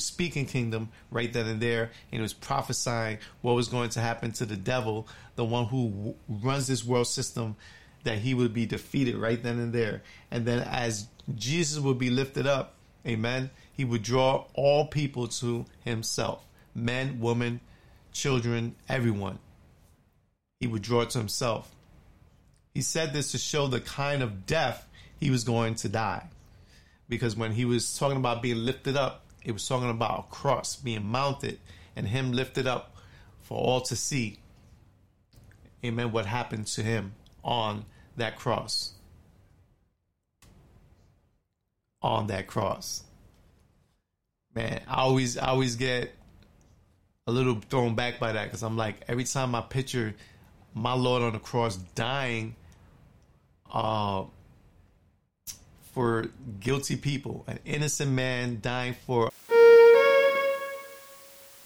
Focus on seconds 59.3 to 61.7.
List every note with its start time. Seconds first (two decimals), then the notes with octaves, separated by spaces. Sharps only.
59.51 A#4
59.97 C#5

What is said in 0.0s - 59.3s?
speaking kingdom right then and there. And he was prophesying what was going to happen to the devil, the one who runs this world system, that he would be defeated right then and there. And then as Jesus would be lifted up, amen, he would draw all people to himself men, women, children, everyone. He would draw it to himself. He said this to show the kind of death he was going to die. Because when he was talking about being lifted up, it was talking about a cross being mounted and him lifted up for all to see. Amen. What happened to him on that cross? On that cross. Man, I always I always get a little thrown back by that because I'm like every time I picture my Lord on the cross dying uh, for guilty people, an innocent man dying for